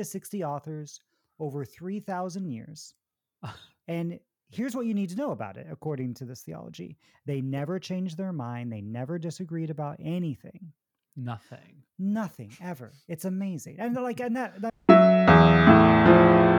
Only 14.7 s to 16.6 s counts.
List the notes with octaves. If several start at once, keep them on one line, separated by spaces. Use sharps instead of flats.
F#3 E5
E2
A2
F3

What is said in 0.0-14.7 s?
60 authors over 3,000 years. and here's what you need to know about it, according to this theology. They never changed their mind, they never disagreed about anything. Nothing Nothing ever. It's amazing. And like, and that, I